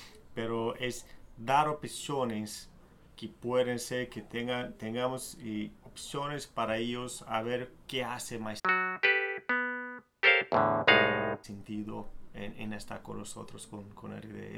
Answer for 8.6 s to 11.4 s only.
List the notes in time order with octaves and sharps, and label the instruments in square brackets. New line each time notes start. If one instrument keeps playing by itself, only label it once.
[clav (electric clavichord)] F#3 F#4
G4 A4 B4
B3
G4 A4 A#4 C5 C#5 F5
E2 A2 D3
C2 A2 G#3 D#4 F5 F#5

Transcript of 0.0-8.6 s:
pero es dar opciones que pueden ser que tengan, tengamos y opciones para ellos a ver qué hace más